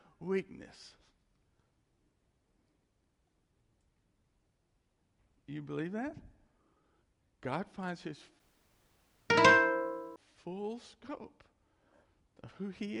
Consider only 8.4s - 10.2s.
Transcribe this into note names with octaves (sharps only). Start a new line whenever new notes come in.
A#4
E4
C5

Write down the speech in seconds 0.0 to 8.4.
weakness. You believe that? God finds his